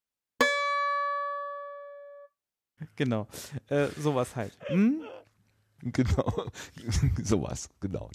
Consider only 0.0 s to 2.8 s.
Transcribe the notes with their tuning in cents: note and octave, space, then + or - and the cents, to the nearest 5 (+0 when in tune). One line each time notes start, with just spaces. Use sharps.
D5 -45